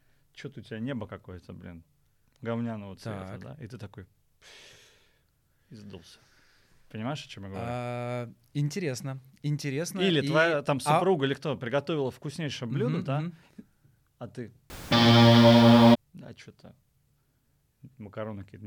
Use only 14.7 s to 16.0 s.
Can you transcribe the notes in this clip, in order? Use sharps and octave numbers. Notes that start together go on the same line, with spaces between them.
A#2